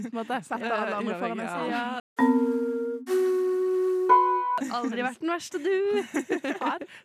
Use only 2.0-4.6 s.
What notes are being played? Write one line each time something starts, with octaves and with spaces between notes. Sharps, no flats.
B3 C4 A#4
F#4
B4 F#5 C6